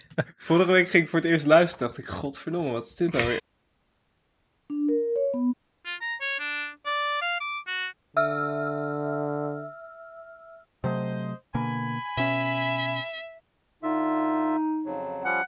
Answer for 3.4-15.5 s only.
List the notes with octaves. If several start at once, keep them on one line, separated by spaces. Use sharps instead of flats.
D4
A#4
C#5
B3
F4
A#5
C#5
D4
D5
F5
D6
F#4
D3 E5 E6 F6
C3 F#3 A3 C5 D#5
B2 D3 A#3 G#5 B5
B2 C#4 E5
D3 D#4 F4 E5
F2 C#3 F#3
F3 G3 C#4 F#5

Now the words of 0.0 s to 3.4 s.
Vorige week ging ik voor het eerst luisteren. Dacht ik, godverdomme, wat is dit nou weer?